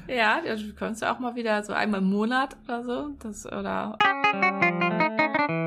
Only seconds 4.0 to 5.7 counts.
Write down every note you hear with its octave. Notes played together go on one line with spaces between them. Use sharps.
G#4
C#4 G4
G#4
G3
F#4
F3 F4
F4
A3
D#4
C#4 D#4
D#4
D4
E3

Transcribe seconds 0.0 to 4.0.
Ja, du kannst ja auch mal wieder so einmal im Monat oder so, das oder